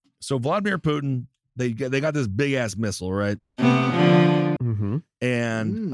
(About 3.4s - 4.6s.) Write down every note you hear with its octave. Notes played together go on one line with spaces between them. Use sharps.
C3 A3 B3
D3 F3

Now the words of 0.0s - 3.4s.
so Vladimir Putin they they got this big ass missile, right?